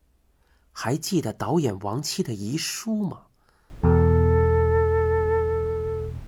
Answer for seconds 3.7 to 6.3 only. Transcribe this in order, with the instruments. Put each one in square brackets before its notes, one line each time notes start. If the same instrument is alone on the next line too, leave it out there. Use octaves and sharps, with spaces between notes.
[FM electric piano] E2 B2 [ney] A4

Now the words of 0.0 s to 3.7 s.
还记得导演亡妻的遗书吗？